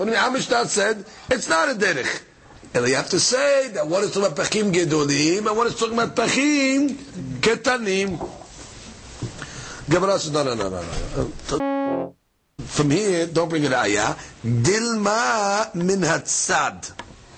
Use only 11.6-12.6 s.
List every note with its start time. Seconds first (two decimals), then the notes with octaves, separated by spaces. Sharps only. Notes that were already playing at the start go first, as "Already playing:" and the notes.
Already playing: C#4
11.87 F2 C3 F3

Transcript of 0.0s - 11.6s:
But the Amishtat said, it's not a derech. And you have to say that what is talking about pachim gedolim and what is talking about pachim ketanim. Gemara says, no, no, no, no, no.